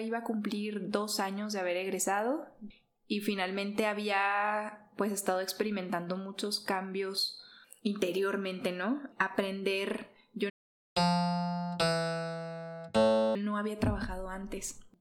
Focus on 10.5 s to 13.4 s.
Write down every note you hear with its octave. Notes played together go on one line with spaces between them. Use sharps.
F3
E3
A2